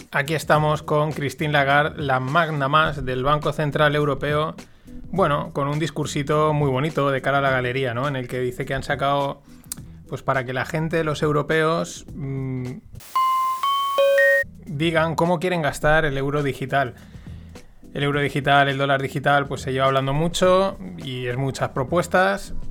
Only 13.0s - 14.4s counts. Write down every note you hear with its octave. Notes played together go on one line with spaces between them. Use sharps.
C6
C#6
C#5
A#6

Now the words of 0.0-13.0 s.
Aquí estamos con Christine Lagarde, la magna más del Banco Central Europeo. Bueno, con un discursito muy bonito de cara a la galería, ¿no? En el que dice que han sacado, pues para que la gente, los europeos, mmm,